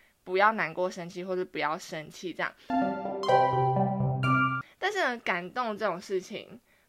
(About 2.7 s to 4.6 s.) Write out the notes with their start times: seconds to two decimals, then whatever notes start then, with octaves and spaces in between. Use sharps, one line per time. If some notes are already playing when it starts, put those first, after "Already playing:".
Already playing: C4 F5 A5
2.82 G3
3.05 G3
3.23 C6
3.28 C3 G5 B5
3.53 C3
3.76 G3
4.00 C3
4.23 C3 D6 F6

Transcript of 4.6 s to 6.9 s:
但是呢，感动这种事情，